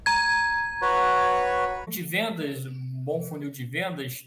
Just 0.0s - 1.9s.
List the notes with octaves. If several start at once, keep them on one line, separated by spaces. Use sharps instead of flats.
A#5 G#6
F#4 B4 C#5